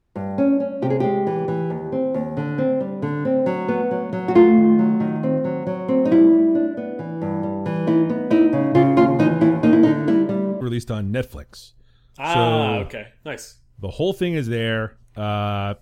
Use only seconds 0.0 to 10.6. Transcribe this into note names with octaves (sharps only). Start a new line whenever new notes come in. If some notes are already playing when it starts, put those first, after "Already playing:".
G2
C#4
C#4
C3 G4
G#4
G#3 G4
E3
E3
D#2
C4
D#2
D3
C4
G3
D3
C4
F#3
B3
F#3
F#3
F#4
A3 F4
D#3
F#3
D#3
C4
F#3
F#3
C4
D#4
G3 E4
G3
D4
B3
E3
G2
G3
E3
D#4 E4
B3
D#4 E4
C#3
C#3 F4
D#2 F4
E3 D#4
D#2 E4
A#3 D#4
E4
D#4
D3
G3 E4
G3